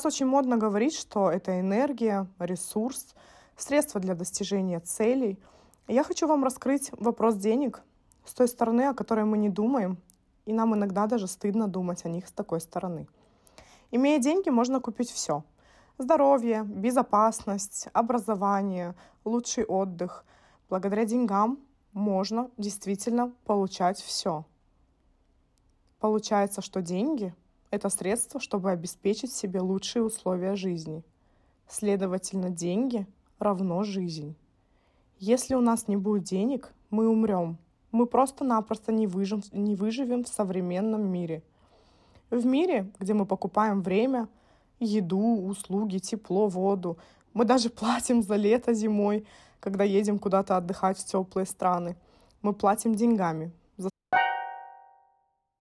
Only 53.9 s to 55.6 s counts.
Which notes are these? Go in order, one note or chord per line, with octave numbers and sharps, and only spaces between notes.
F#5 G5 A#5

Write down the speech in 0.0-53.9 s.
очень модно говорить, что это энергия, ресурс, средство для достижения целей. И я хочу вам раскрыть вопрос денег с той стороны, о которой мы не думаем, и нам иногда даже стыдно думать о них с такой стороны. Имея деньги, можно купить все. Здоровье, безопасность, образование, лучший отдых— Благодаря деньгам можно действительно получать все. Получается, что деньги— это средство, чтобы обеспечить себе лучшие условия жизни. Следовательно, деньги равно жизнь. Если у нас не будет денег, мы умрем. Мы просто-напросто не, выжим, не выживем в современном мире. В мире, где мы покупаем время, еду, услуги, тепло, воду, мы даже платим за лето зимой, когда едем куда-то отдыхать в теплые страны. Мы платим деньгами за